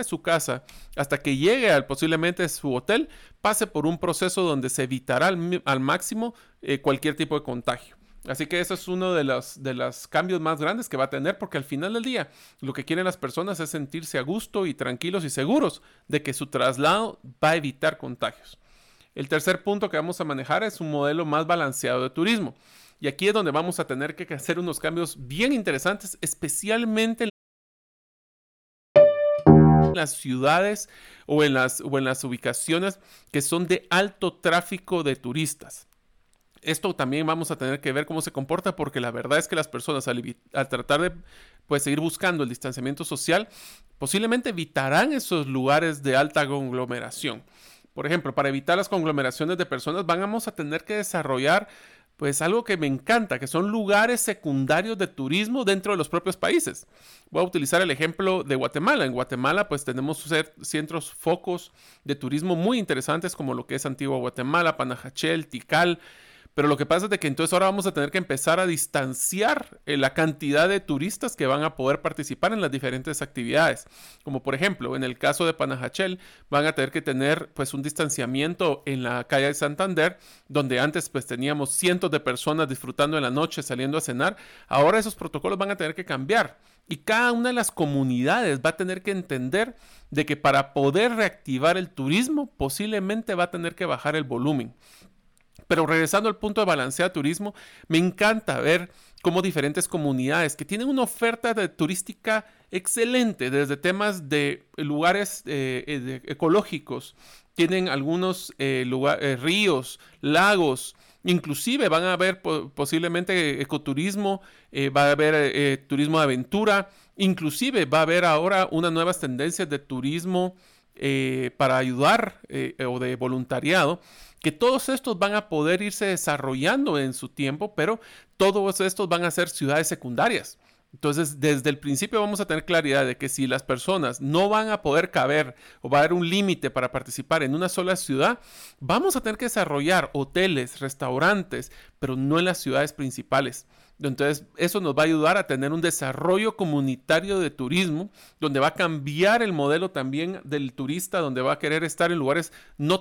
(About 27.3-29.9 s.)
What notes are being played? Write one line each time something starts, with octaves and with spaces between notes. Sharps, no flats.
D5
D#2